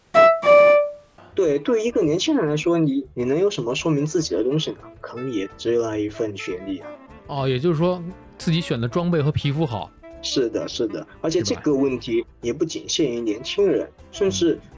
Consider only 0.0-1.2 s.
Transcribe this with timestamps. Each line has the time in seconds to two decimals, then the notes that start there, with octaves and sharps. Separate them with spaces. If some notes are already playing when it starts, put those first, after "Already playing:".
0.15 E5
0.44 D5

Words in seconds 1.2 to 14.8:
对，对于一个年轻人来说，你你能有什么说明自己的东西呢？可能也只有那一份学历啊。哦，也就是说自己选的装备和皮肤好。是的，是的，而且这个问题也不仅限于年轻人，甚至